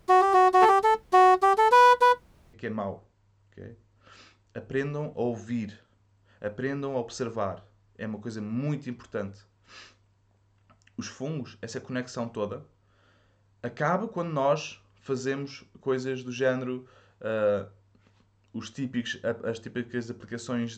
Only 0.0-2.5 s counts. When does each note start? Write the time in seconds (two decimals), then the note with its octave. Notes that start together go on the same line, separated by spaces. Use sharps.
0.09 F#4
0.21 G4
0.34 F#4
0.54 F#4
0.62 A4
0.68 G4
0.83 A4
1.13 F#4
1.43 G4
1.58 A4
1.72 B4
2.01 B4